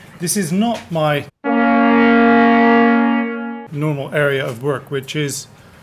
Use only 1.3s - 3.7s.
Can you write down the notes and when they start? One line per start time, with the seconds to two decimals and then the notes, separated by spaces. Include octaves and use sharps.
1.47 A#3 C#4